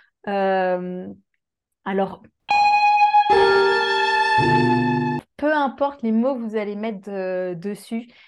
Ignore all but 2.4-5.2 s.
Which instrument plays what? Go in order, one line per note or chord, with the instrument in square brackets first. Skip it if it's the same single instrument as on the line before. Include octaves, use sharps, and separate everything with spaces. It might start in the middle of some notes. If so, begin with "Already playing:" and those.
[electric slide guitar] G#5
[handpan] G4 A#4 [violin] A5
[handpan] B2 D3 F4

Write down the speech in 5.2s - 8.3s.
peu importe les mots que vous allez mettre dessus,